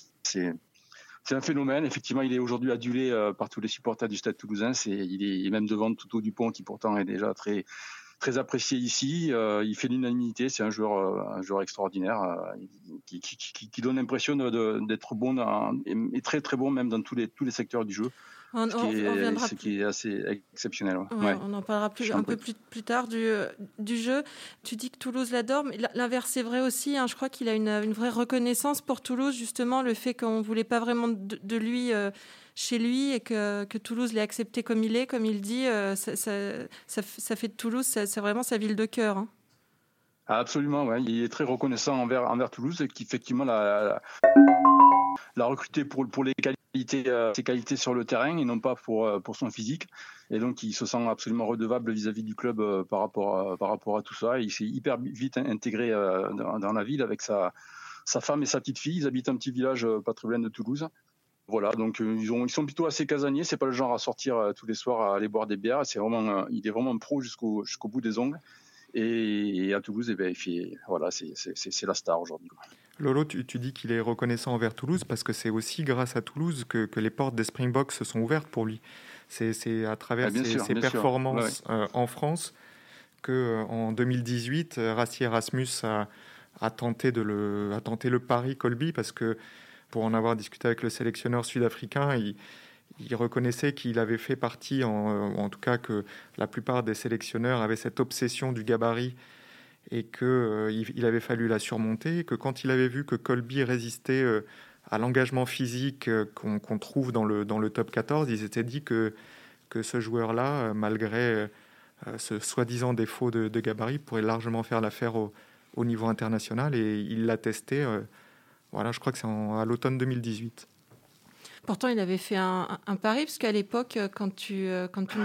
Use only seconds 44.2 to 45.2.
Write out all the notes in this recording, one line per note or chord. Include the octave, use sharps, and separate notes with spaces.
E5
C#4
F#5
C6
B5
G5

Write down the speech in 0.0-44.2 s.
c'est c'est un phénomène. Effectivement, il est aujourd'hui adulé euh, par tous les supporters du Stade Toulousain. C'est, il est même devant Touto Dupont, qui pourtant est déjà très très apprécié ici. Euh, il fait l'unanimité. C'est un joueur euh, un joueur extraordinaire euh, qui, donne l'impression d'être bon dans- et, et très très bon même dans tous les tous les secteurs du jeu. On, Ce qui, on est, ce qui est assez exceptionnel. ouais. Ouais, Ouais. On en parlera plus, un peu plus, plus tard du, du jeu. Tu dis que Toulouse l'adore, mais l'inverse est vrai aussi. hein. Je crois qu'il a une, une vraie reconnaissance pour Toulouse, justement, le fait qu'on voulait pas vraiment de, de lui euh, chez lui et que, que Toulouse l'ait accepté comme il est, comme il dit. euh, ça, ça, ça, f- ça fait de Toulouse, c'est vraiment sa ville de cœur. hein. Absolument, ouais. il est très reconnaissant envers, envers Toulouse et qui effectivement l'a,